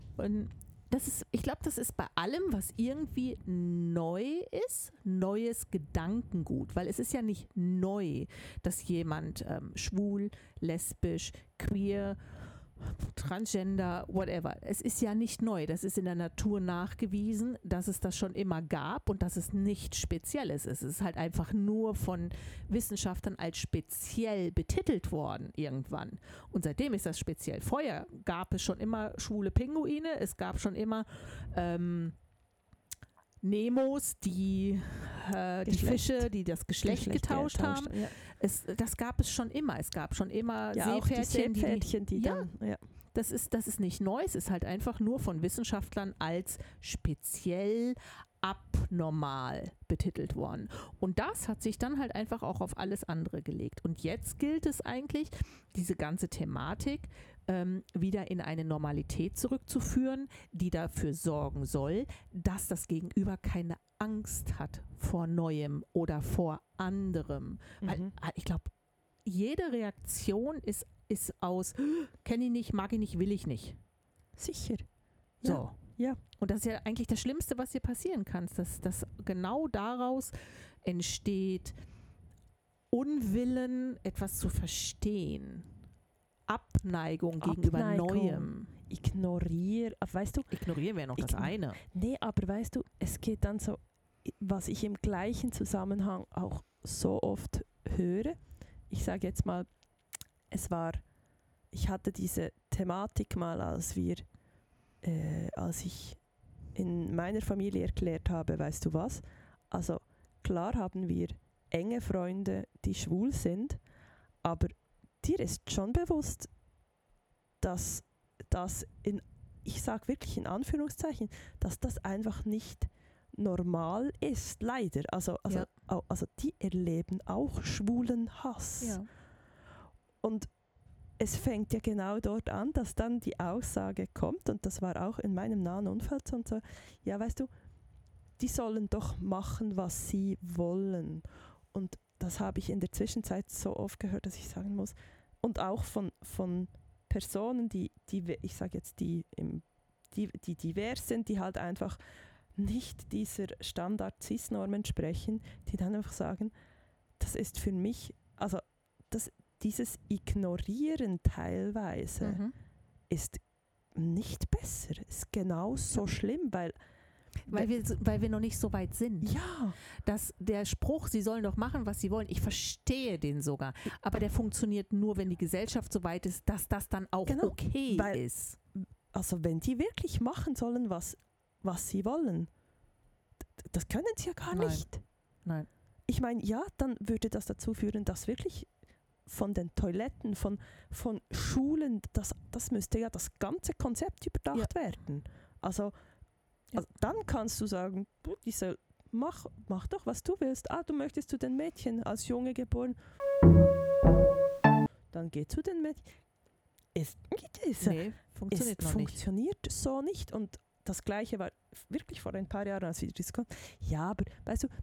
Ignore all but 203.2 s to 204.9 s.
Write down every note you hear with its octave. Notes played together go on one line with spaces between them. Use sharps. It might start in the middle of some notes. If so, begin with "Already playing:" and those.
Already playing: C#5
G1 F2 E3
G1 F2 E3
D3 A3 A5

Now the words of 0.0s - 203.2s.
Und das ist, ich glaube, das ist bei allem, was irgendwie neu ist, neues Gedankengut, weil es ist ja nicht neu, dass jemand ähm, schwul, lesbisch, queer, Transgender, whatever. Es ist ja nicht neu. Das ist in der Natur nachgewiesen, dass es das schon immer gab und dass es nichts Spezielles ist. Es ist halt einfach nur von Wissenschaftlern als speziell betitelt worden irgendwann. Und seitdem ist das speziell. Vorher gab es schon immer schwule Pinguine, es gab schon immer ähm, Nemos, die, äh, die. Fische, die das Geschlecht, Geschlecht getauscht haben. Ja, Es, das gab es schon immer. Es gab schon immer ja die Seepferdchen, die, Seepferdchen, die, Ja. dann... Ja. das ist, das ist nicht neu, es ist halt einfach nur von Wissenschaftlern als speziell abnormal betitelt worden. Und das hat sich dann halt einfach auch auf alles andere gelegt. Und jetzt gilt es eigentlich, diese ganze Thematik ähm, wieder in eine Normalität zurückzuführen, die dafür sorgen soll, dass das Gegenüber keine Angst hat vor Neuem oder vor anderem. Weil Mhm. ah, ich glaube, jede Reaktion ist, ist aus, kenne ich nicht, mag ich nicht, will ich nicht. Sicher. So. Ja. Und das ist ja eigentlich das Schlimmste, was dir passieren kann, dass, dass genau daraus entsteht Unwillen, etwas zu verstehen. Abneigung gegenüber Abneigung. Neuem. Ignorier, ah, weißt du, Ignorieren wäre noch das eine. Nee, aber weißt du, es geht dann so, was ich im gleichen Zusammenhang auch so oft höre. Ich sage jetzt mal, es war, ich hatte diese Thematik mal, als wir, äh, als ich in meiner Familie erklärt habe, weißt du was? Also klar haben wir enge Freunde, die schwul sind, aber dir ist schon bewusst, dass das in, ich sage wirklich in Anführungszeichen, dass das einfach nicht normal ist, leider. Also, also, Ja. also die erleben auch schwulen Hass. Ja. Und es fängt ja genau dort an, dass dann die Aussage kommt, und das war auch in meinem nahen so und so, ja, weißt du, die sollen doch machen, was sie wollen. Und das habe ich in der Zwischenzeit so oft gehört, dass ich sagen muss, und auch von, von Personen, die, die ich sage jetzt, die, im, die, die divers sind, die halt einfach nicht dieser Standard-CIS-Norm entsprechen, die dann einfach sagen, das ist für mich, also das, dieses Ignorieren teilweise Mhm. ist nicht besser, ist genauso schlimm, weil Weil wir, weil wir noch nicht so weit sind. ja, Dass der Spruch, sie sollen doch machen, was sie wollen, ich verstehe den sogar. Aber der funktioniert nur, wenn die Gesellschaft so weit ist, dass das dann auch Genau, okay weil- ist. also wenn die wirklich machen sollen, was, was sie wollen, das können sie ja gar Nein. nicht. Nein. Ich meine, ja, dann würde das dazu führen, dass wirklich von den Toiletten, von, von Schulen, das, das müsste ja das ganze Konzept überdacht werden. Also, Ja. also dann kannst du sagen, diese, mach, mach doch, was du willst. Ah, du möchtest zu den Mädchen als Junge geboren,